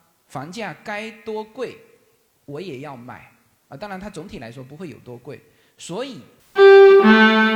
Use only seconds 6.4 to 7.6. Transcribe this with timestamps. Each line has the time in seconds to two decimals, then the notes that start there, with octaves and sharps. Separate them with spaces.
6.57 G4
7.02 A3